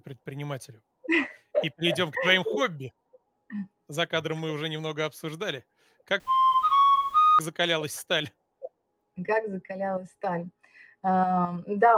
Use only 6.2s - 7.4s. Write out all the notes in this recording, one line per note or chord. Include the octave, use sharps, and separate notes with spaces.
C6
D#6
C#6
D#6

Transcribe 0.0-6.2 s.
предпринимателю. И перейдем к твоим хобби. За кадром мы уже немного обсуждали. Как